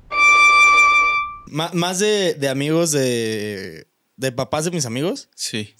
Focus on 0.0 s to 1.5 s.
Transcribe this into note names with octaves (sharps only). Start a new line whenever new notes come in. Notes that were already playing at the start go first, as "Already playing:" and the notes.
D6 D7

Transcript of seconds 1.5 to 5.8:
Más de, de amigos de. De papás de mis amigos. Sí.